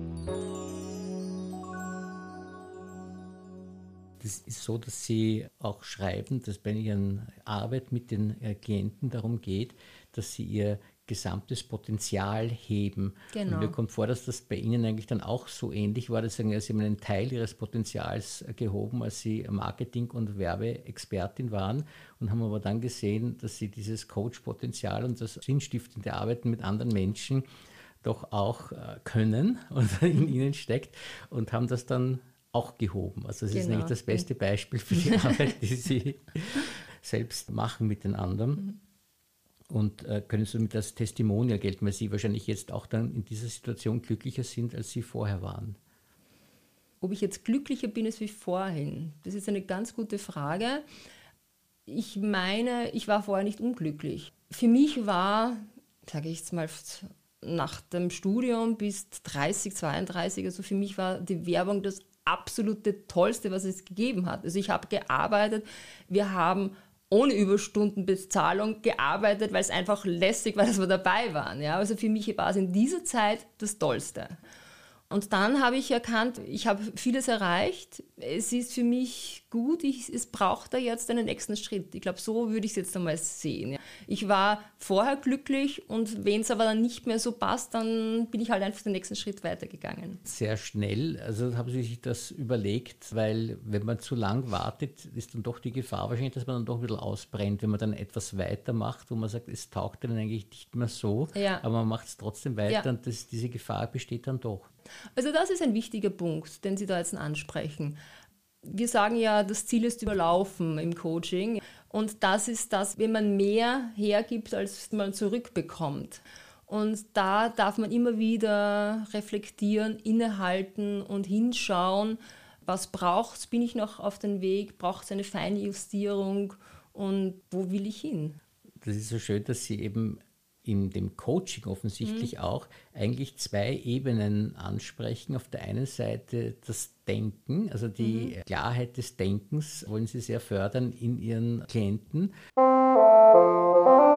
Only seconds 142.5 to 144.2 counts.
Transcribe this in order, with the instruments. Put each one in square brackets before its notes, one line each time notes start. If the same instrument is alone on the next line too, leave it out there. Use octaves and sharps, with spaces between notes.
[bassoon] C4
A3
F3
F3
C4
D4